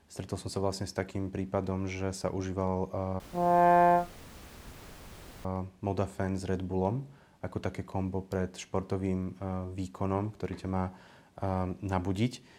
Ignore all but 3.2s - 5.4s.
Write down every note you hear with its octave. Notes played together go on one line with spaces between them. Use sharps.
F3